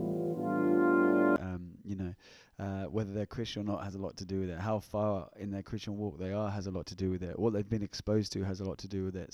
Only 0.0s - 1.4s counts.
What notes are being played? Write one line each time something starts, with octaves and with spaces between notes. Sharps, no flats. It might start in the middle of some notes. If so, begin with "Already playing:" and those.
Already playing: A2 E3 G3 B3 F4
A2 G3 B3 D4 F4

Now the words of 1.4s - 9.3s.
Um, you know, uh, whether they're Christian or not has a lot to do with it. How far in their Christian walk they are has a lot to do with it. What they've been exposed to has a lot to do with it.